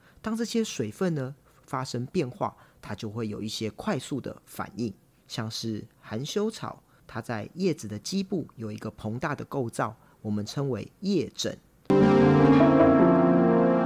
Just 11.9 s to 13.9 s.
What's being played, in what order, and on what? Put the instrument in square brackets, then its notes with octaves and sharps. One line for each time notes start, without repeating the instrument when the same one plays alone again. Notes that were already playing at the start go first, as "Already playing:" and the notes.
Already playing: [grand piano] D3 G3 [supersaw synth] C4
[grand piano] G3 [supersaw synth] A#3
[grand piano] D3
[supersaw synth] A#3 [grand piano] C#4
[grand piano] E4
E4
F3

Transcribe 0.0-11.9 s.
当这些水分呢发生变化，它就会有一些快速的反应，像是含羞草，它在叶子的基部有一个膨大的构造，我们称为叶枕。